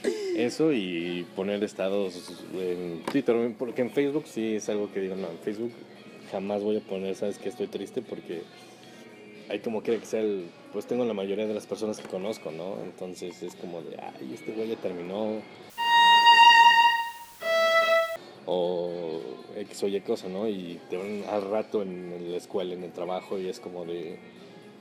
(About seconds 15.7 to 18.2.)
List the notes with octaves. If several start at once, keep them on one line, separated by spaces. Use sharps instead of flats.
A#5
E5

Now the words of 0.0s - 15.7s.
Eso y poner estados en Twitter, porque en Facebook sí es algo que digo, no, en Facebook jamás voy a poner, sabes que estoy triste porque ahí como quiera que sea, el, pues tengo la mayoría de las personas que conozco, ¿no? Entonces es como de, ay, este güey ya terminó,